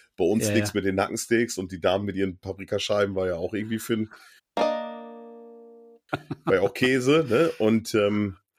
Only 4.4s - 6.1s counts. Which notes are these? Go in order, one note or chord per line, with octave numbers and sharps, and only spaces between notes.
A#3 D4 D#5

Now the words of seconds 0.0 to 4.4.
bei uns ja, nix ja. mit den Nackensteaks und die Damen mit ihren Paprikascheiben war ja auch irgendwie für